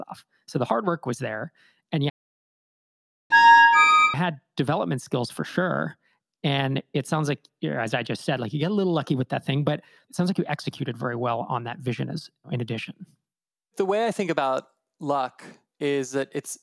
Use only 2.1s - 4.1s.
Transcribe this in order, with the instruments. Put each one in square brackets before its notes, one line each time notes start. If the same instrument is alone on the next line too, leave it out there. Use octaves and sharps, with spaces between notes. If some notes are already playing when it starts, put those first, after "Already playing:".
[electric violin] A#5 [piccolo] G#6
[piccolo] D#6 [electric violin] D7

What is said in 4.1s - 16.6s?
had development skills for sure. And it sounds like, as I just said, like you get a little lucky with that thing, but it sounds like you executed very well on that vision as in addition. The way I think about luck is that it's